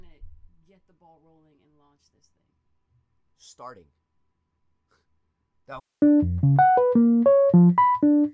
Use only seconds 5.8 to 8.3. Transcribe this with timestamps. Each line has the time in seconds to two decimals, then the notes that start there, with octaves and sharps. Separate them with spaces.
6.02 D4
6.22 F2
6.43 C#3
6.59 F#5
6.77 B4
6.95 A#3
7.26 C#5
7.54 F3
7.78 B5
8.03 D4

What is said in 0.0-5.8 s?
of get the ball rolling and launch this thing? starting. That